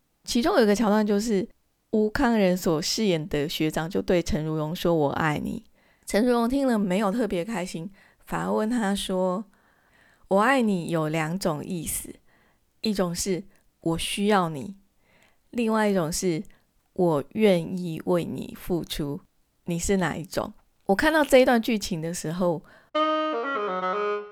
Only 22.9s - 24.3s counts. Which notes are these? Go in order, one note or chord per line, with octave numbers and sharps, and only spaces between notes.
D#4
A#3
C#4
G#3
F#3
F#3
G#3